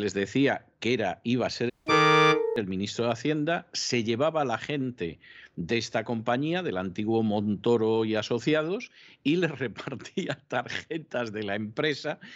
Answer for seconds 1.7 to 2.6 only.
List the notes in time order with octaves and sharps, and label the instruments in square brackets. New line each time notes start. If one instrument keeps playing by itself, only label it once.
[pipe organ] D#3 D6 [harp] A4 A#4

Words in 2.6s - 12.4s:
el ministro de Hacienda, se llevaba a la gente de esta compañía, del antiguo Montoro y asociados, y les repartía tarjetas de la empresa,